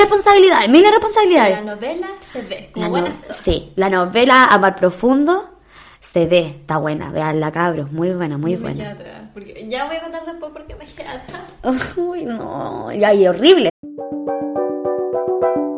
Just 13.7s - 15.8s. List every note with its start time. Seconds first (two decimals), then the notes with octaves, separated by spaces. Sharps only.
13.83 D4
13.98 A#4 C#5 G5
14.12 D4
14.27 A#4 C#5 G5
14.41 D4
14.56 F#4 B4 D5 G5
14.70 D4
14.85 F#4 B4 D5 G5
14.98 F#4
15.13 B4 E5 G5
15.28 F#4
15.42 B4 E5 G5
15.56 D4